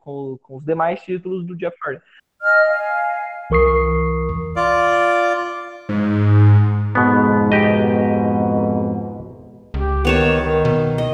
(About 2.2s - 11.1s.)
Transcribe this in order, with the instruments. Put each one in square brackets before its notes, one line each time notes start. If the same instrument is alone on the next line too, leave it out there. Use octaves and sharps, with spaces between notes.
[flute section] D#5 G#5 F6
F5 G#5
[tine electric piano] C2 E3 A#4 C#6 D#6 C7
[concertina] F4 D5
[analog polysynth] G#2
[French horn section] F2 G#2 [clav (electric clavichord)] B2 B3
[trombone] B2 [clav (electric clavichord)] G4 D#5
[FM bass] C#2 [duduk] G4
[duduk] D#3 [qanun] B3 C#5 A5
[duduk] D#3
[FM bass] B2
[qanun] D#5